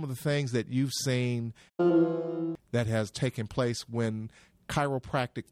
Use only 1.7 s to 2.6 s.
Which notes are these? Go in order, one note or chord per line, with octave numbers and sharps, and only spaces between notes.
F3
E3